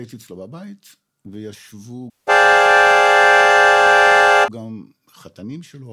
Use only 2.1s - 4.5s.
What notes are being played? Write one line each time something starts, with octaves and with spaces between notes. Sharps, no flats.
G#4 C5 D5 F5 G5 A5